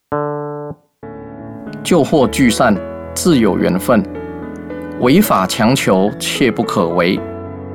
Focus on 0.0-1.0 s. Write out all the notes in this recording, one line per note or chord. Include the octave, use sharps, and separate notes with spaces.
D3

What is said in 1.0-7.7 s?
旧货聚散，自有缘分。违法强求，切不可为。